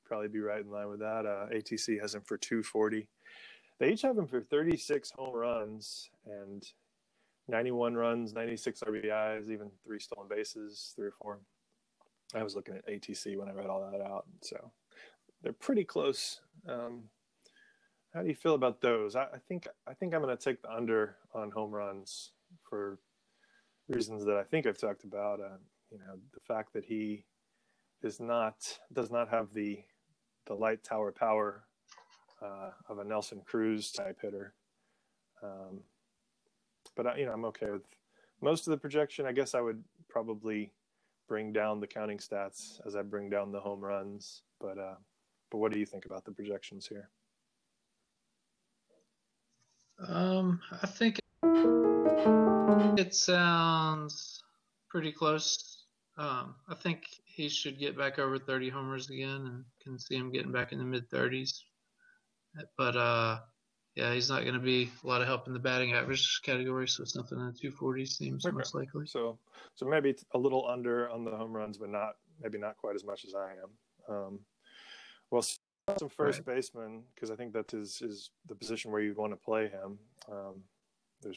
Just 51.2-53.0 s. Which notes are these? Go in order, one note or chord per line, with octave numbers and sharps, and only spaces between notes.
E4
A#3
G#4
D#4
A3
G4
G#3